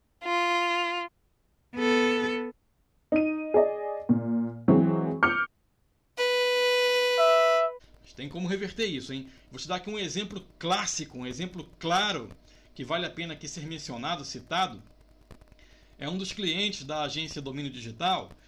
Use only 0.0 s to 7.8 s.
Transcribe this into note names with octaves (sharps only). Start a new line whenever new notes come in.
F4
B3 A4
D#4 D#7
G#4 D5 D#5
A#2
E3 F#3 G#3 C4
D6 F6 G6 C#7
B4
E5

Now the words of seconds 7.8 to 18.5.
Mas tem como reverter isso, hein? Vou te dar aqui um exemplo clássico, um exemplo claro que vale a pena aqui ser mencionado, citado. É um dos clientes da agência Domínio Digital,